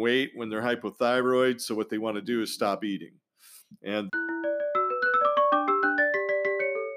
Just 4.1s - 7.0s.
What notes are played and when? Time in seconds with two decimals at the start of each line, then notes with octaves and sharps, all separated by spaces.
4.13 E4 F#6
4.29 E4
4.44 D5
4.60 D5
4.75 F#4 E6
4.90 B4
5.02 B4 F#6
5.14 E6
5.21 D5 D6
5.37 D5 C#6
5.52 D4 D6
5.68 G4 E6
5.83 D4 F#6
5.98 D5 A6
6.14 G4 B6
6.29 D5 B6
6.45 G4 B6
6.59 C#5 C#7
6.75 A4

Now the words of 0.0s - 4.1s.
weight when they're hypothyroid. So what they want to do is stop eating and